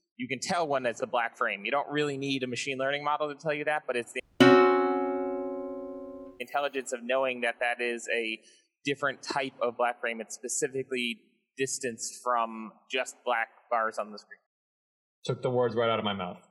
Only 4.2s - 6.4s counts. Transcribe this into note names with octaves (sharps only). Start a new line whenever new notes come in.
C4 C#4 F#4